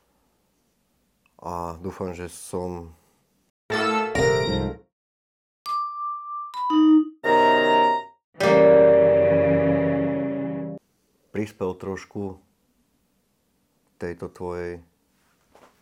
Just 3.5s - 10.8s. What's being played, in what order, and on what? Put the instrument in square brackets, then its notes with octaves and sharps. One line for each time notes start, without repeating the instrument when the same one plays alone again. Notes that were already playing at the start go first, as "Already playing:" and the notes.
[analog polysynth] A2 A4 E6 [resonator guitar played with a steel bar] A3 A#3 F#4
[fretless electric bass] D#1 G#1 C3 [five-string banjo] A#4 [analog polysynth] A#6 D7
[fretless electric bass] C2 G#2 F3
[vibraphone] D6
B5
D#4
[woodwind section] F#2 C3 D#3 B3 A#5
[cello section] F#2 C#3 E3 [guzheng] G3 A#3